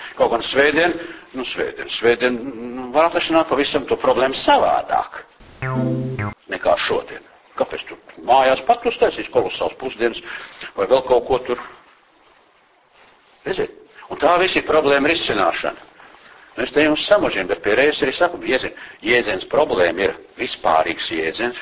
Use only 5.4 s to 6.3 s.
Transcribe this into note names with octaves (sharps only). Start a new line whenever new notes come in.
C3
A3 B3 E4
G#2 C7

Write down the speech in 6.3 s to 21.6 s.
nekā šodien. Kāpēc tu mājās pat uztaisīs kolosāls pusdienas vai vēl kaut ko tur? Redziet, Un tā viss ir problēma risināšana. Es te jums samažinu, bet pie reizes arī saku, jēdziens, jēdziens problēma ir vispārīgs jēdziens,